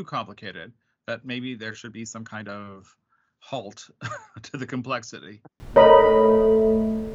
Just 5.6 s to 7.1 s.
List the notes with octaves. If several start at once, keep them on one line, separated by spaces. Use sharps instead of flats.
A3 A#4 C#5 D#5 B5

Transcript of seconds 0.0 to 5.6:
complicated? That maybe there should be some kind of halt to the complexity